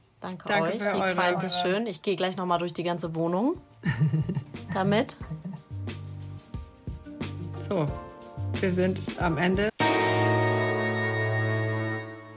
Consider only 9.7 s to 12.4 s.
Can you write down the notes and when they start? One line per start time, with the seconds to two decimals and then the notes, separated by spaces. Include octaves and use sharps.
9.80 A2 D#4 F#4 A#4 C#5 A#6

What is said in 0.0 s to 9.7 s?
Danke, Danke euch. Für Hier eure, es schön. Ich gehe gleich nochmal durch die ganze Wohnung damit. So, wir sind am Ende.